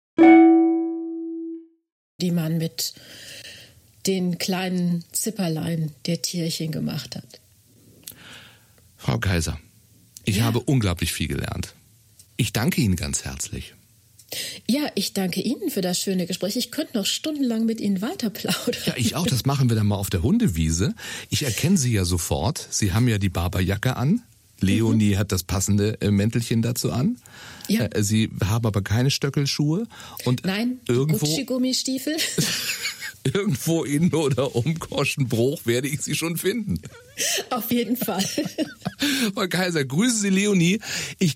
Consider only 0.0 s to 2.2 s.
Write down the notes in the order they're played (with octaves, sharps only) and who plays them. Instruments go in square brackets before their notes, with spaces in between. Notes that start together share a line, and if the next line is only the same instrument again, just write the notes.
[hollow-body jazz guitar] E4 D5 F#5